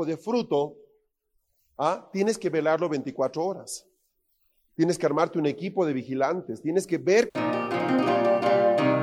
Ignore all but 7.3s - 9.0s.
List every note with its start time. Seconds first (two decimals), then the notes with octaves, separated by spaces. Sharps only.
7.35 A#2 F3 D#4
7.53 G4
7.71 A#2 F3 F4
7.80 D#4
7.88 C4
7.98 D#4
8.02 G4
8.06 A#2 G3 F4
8.25 G4
8.42 A#2 G3 F4
8.78 C3 D#3 G3 D#4